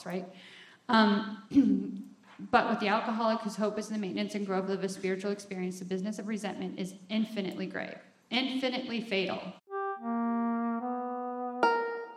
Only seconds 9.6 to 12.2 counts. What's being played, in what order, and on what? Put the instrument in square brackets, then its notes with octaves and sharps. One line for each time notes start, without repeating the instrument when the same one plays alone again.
[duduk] G4
A#3
B3
[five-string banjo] A#4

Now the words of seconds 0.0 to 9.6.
right? Um, but with the alcoholic whose hope is in the maintenance and growth of a spiritual experience, the business of resentment is infinitely grave infinitely fatal.